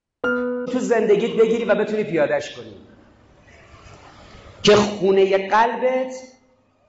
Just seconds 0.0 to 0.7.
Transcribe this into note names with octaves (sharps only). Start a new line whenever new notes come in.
B3 F6